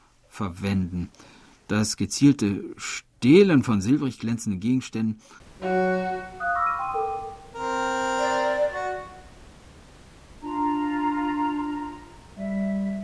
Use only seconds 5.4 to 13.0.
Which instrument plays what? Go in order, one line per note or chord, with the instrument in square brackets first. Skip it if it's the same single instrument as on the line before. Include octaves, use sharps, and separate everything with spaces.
[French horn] F#3 [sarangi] F#4
[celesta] F5 D#6 F#6
B5 C#6 D6 E6 F6 A#6
D#7
G5 C6 D#6
A4 A#4 G5 D6
[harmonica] C4 A#4
[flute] D5
[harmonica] F#4
[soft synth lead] D4 [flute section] F4 A#5
[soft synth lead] G3 [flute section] E5